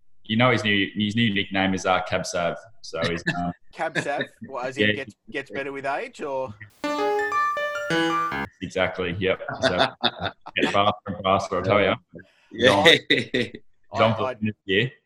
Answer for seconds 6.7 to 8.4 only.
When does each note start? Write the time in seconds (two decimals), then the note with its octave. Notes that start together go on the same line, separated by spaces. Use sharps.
6.84 D4
6.98 G#4
7.19 A6
7.32 D6
7.57 D5
7.75 F6
7.90 E3
8.10 D6
8.31 C#2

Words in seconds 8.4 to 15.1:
exactly. Yep. So get faster and faster. I'll tell you. Yeah. John, John I, year.